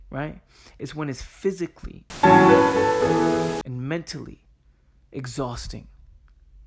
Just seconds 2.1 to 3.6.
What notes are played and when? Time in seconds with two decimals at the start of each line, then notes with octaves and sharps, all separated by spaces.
2.23 A2 F#3 C#4 A5
2.49 B4
2.76 A4
3.01 E3 B3 G#4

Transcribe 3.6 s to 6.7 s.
and mentally exhausting.